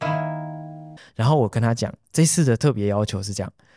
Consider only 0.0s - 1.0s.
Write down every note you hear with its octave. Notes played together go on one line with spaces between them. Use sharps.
D#3 A#3 E4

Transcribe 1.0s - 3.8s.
然后我跟他讲，这次的特别要求是这样：